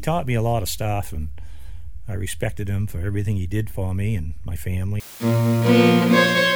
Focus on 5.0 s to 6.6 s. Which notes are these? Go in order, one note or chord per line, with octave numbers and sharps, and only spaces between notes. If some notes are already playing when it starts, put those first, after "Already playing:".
A#2
F3 A#3 B3
C5 C#5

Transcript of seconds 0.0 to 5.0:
taught me a lot of stuff, and I respected him for everything he did for me and my family